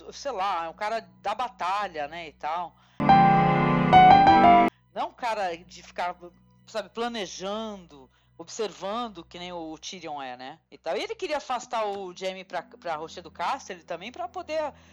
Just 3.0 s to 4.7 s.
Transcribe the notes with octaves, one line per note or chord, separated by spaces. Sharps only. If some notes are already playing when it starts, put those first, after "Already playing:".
Already playing: D3 F3 G#3 B3 D4
G5
F#5
G5
G3 B3 E4 A4 G5
F5